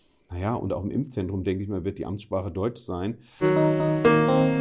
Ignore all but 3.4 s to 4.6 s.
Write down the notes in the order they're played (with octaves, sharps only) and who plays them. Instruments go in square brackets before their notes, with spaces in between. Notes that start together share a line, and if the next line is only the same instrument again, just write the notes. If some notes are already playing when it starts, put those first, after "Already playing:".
Already playing: [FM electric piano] D#3 [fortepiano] F#3
[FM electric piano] D#4
D#4
[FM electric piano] D#3 [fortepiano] A#3
[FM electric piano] C4